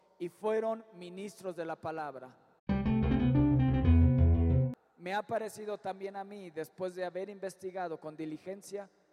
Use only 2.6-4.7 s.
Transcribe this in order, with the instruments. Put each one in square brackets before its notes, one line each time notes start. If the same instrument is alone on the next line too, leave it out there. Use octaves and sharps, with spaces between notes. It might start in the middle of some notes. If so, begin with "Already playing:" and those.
[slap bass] C2 G3
C3 A3
C2 A3
C4
C3 B3
C2 D4
C3
C4
C2
C4
E2 B3
C3
E2
E2
C3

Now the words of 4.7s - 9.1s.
Me ha parecido también a mí, después de haber investigado con diligencia